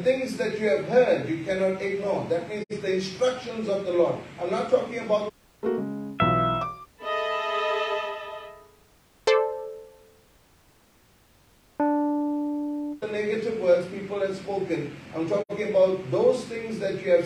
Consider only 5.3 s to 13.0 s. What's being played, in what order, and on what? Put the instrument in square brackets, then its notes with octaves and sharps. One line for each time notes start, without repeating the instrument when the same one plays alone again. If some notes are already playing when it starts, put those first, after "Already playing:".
[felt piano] A3 A#3 F#4
C#3 G#3
[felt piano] B1 E3 F4 [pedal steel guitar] E5
[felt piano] D6
[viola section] G#4 A4 D#5 E5 A5 B5
[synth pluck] A4 C5 D5
[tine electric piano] D4